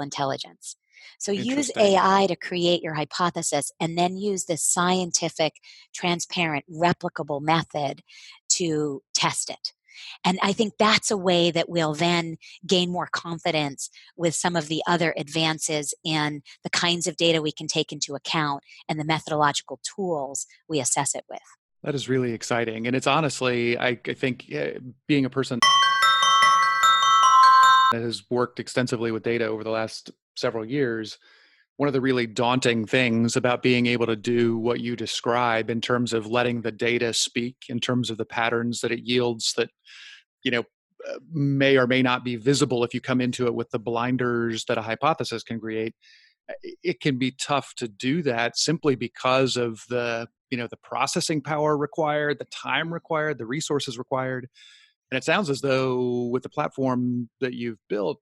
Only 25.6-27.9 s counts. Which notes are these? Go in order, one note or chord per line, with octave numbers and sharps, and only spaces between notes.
C#6 B6
G6
E6 B6
C#6
C#6 B6
G6
E6
C#6
C6
G6
E6